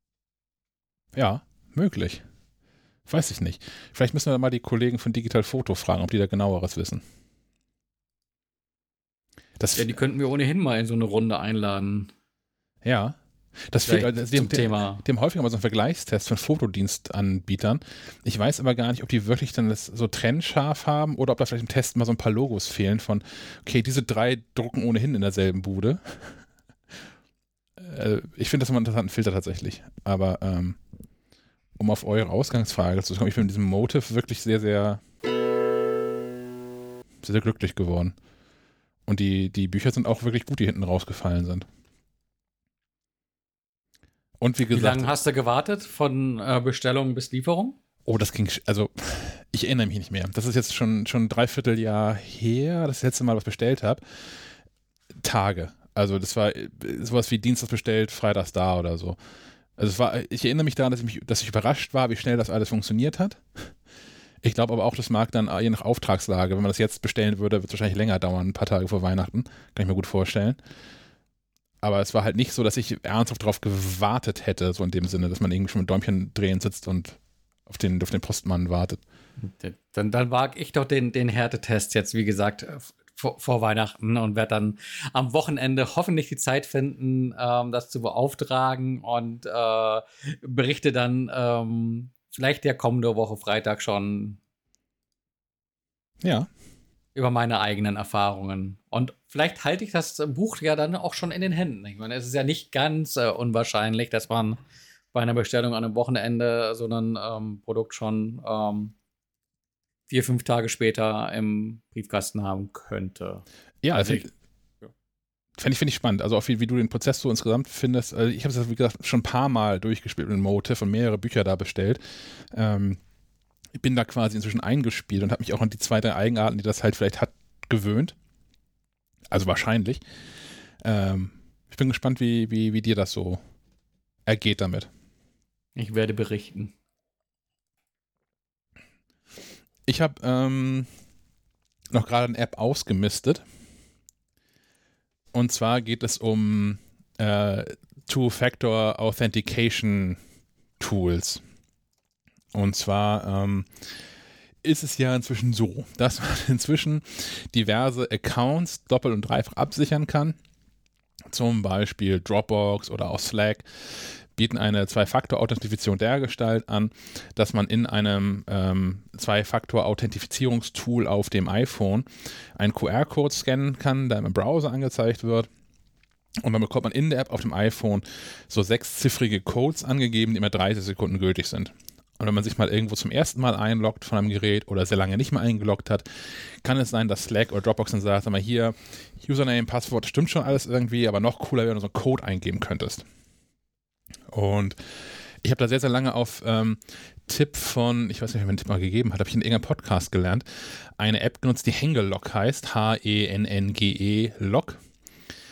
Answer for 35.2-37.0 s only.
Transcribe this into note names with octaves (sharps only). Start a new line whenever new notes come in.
B2 A4 F#5 B5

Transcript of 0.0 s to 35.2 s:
Ja, möglich. Weiß ich nicht. Vielleicht müssen wir mal die Kollegen von Digital Foto fragen, ob die da genaueres wissen. Das, Ja, die könnten wir ohnehin mal in so eine Runde einladen. ja. Das fehlt, also dem, Thema. Haben häufiger mal so einen Vergleichstest von Fotodienstanbietern. Ich weiß aber gar nicht, ob die wirklich dann das so trennscharf haben oder ob da vielleicht im Test mal so ein paar Logos fehlen von, okay, diese drei drucken ohnehin in derselben Bude. Äh, ich finde das immer einen interessanten Filter tatsächlich. Aber ähm, um auf eure Ausgangsfrage zu kommen, ich bin mit diesem Motive wirklich sehr, sehr,